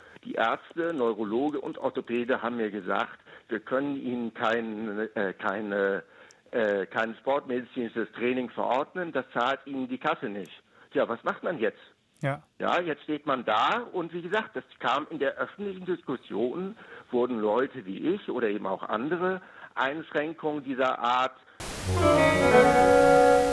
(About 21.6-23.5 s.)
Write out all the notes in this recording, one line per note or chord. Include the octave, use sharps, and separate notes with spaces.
F#2
F4
D4 E4
D#3
C#4 D#4
F#2
B3 C#4
D#3 A3 B3
B3 C#4
F#2
D#3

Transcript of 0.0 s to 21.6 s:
Die Ärzte, Neurologe und Orthopäde haben mir gesagt, wir können Ihnen kein, äh, keine, äh, kein sportmedizinisches Training verordnen, das zahlt Ihnen die Kasse nicht. Ja, was macht man jetzt? Ja. Ja, jetzt steht man da und wie gesagt, das kam in der öffentlichen Diskussion, wurden Leute wie ich oder eben auch andere Einschränkungen dieser Art